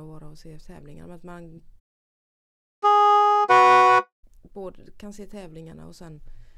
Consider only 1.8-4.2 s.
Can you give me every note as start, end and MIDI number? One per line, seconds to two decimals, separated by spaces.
2.83 3.44 68
3.49 3.98 66
3.49 3.98 71
3.49 3.98 78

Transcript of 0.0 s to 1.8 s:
att vara och se tävlingar men att man